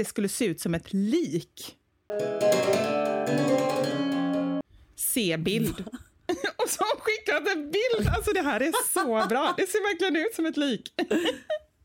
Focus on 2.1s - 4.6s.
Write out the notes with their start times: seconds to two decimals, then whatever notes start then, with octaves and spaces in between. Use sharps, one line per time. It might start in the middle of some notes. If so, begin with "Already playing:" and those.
Already playing: G#3
2.19 E3
2.41 G#2 G#3
2.52 F#3
2.63 G#2 G3
2.73 A3
2.84 D3
3.05 G2
3.26 D3 B3
3.38 C#4
3.47 D3 C4
3.58 C4
3.69 C#3 C#4
3.76 C4
3.84 C#4
3.90 F2
4.12 F2
4.33 F2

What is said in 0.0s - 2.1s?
det skulle se ut som ett lik.